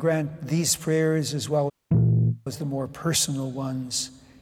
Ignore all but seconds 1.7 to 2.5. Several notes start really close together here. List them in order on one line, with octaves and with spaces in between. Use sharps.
E3 A#2 A#3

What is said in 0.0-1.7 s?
grant these prayers as well